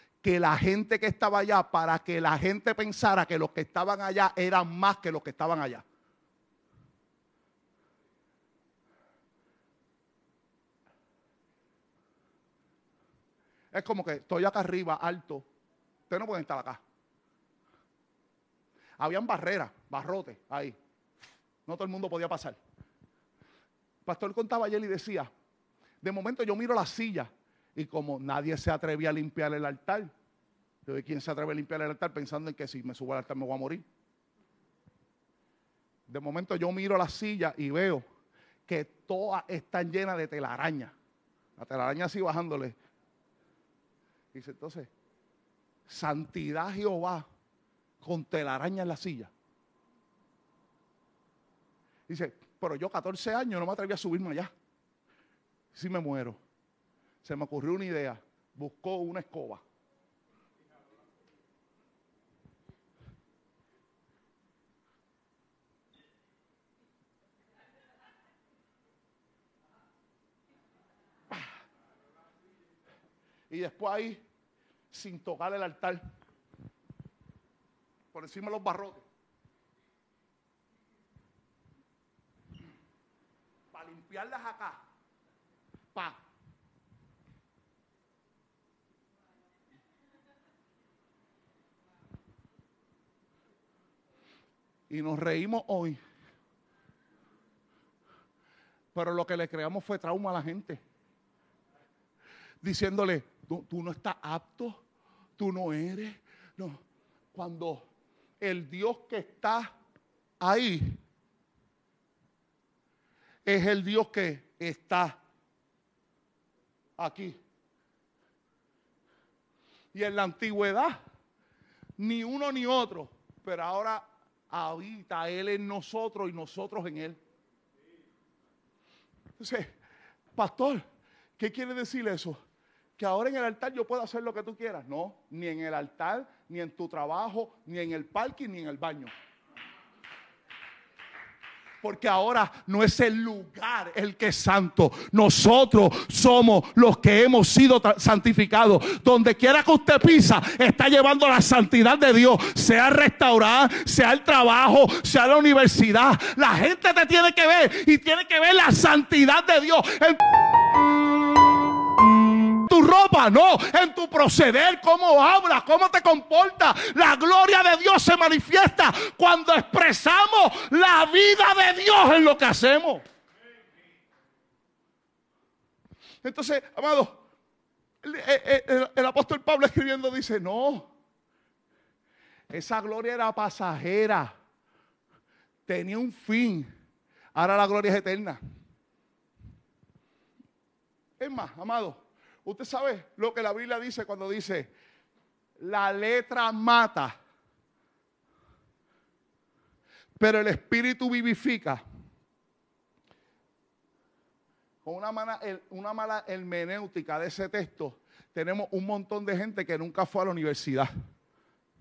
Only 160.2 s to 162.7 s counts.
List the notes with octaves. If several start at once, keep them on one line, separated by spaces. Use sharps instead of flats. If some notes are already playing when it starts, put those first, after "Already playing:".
Already playing: G5 G#5
A5
A#5
D4 B5
B5
A3 C6